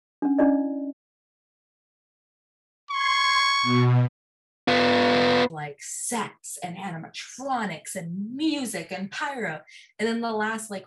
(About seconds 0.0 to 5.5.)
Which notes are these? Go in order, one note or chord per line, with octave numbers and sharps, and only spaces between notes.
C#4 D4
C#4 D4 E4 D5 D#5
C6 C#6 G#6
B2
B3 F4